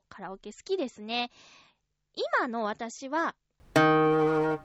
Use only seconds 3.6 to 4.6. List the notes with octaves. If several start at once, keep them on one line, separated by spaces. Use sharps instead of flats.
D#3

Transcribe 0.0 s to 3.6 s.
カラオケ好きですね。今の私は、